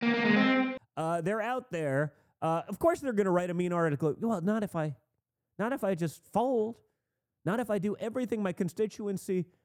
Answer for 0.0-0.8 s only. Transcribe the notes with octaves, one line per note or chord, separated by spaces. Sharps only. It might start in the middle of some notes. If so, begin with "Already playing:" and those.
A#3
A#3
G#3
C4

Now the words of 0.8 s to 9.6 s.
uh, they're out there. Uh, of course, they're going to write a mean article. Well, not if I, not if I just fold. Not if I do everything my constituency,